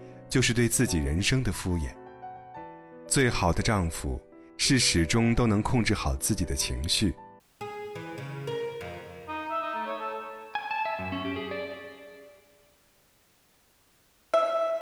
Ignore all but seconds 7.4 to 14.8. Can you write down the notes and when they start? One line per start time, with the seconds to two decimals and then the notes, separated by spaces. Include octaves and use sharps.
7.61 G#4
7.95 E3
8.18 C#3
8.47 A#4
8.81 F2
9.28 D#4
9.50 E5
9.62 D#4
9.74 A3
9.86 C#5
10.00 A4
10.55 G#5
10.71 A5
10.85 E5
10.99 F#2
11.12 C#4
11.25 G4
11.36 G#4
11.51 D5
14.34 E5